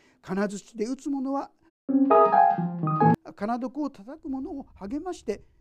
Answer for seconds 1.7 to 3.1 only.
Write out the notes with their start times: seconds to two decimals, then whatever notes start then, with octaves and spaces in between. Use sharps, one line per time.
1.89 C4 C#4
2.10 G#4 A#4 E5 G#5 A#5 D#6
2.32 F5 G5 G#5
2.58 F3
2.83 D#3 D#6
3.01 A#2 D#3 E3 B3 A4 G#5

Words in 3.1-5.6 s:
金床を叩く者を励まして